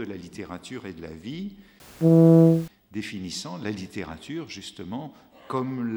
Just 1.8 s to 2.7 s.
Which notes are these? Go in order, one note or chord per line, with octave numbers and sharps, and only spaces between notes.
E3